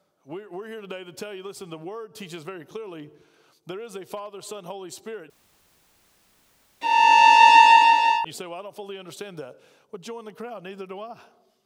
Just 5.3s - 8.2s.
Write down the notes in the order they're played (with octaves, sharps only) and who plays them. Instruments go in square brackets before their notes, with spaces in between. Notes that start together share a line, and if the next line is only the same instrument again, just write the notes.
[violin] A5 A#5